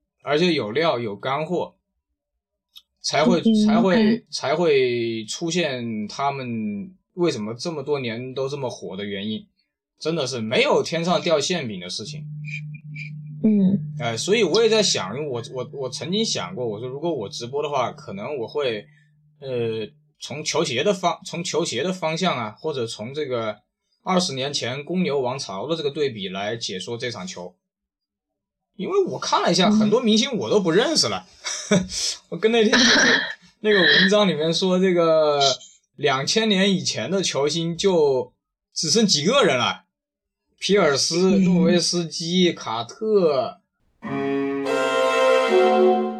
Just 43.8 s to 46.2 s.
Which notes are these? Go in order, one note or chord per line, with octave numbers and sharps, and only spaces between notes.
C#3
C4 A#4 C5 E5
A3 F#4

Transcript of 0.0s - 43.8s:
而且有料有干货，才会才会才会出现他们为什么这么多年都这么火的原因。真的是没有天上掉馅饼的事情。嗯，哎，所以我也在想，因为我我我曾经想过，我说如果我直播的话，可能我会，呃，从球鞋的方，从球鞋的方向啊，或者从这个二十年前公牛王朝的这个对比来解说这场球，因为我看了一下，很多明星我都不认识了，我跟那天那个文章里面说，这个两千年以前的球星就只剩几个人了。皮尔斯、诺维斯基、卡特、